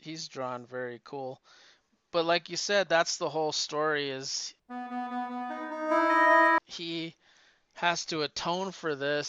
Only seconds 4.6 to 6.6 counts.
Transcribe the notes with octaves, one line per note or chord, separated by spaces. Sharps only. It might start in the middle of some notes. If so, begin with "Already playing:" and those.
B3
B3
B3
B3
D#4
D#4
E4
D#5
E4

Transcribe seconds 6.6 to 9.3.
he has to atone for this,